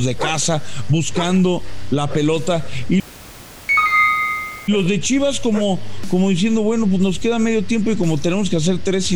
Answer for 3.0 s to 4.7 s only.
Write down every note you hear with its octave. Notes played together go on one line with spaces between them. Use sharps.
C#7
D#6
C7